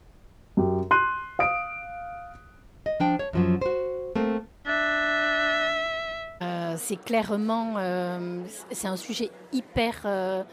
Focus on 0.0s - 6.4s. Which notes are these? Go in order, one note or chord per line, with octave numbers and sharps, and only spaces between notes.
F#2 G4
C6 F#6 D#7
F5 D#6 D7
D#5
F3 D4 G5
C#5
F#2 F3 F#3
F#4 C5
A3 A#3 C4
D4 E5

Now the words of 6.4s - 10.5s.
c'est clairement c'est un sujet hyper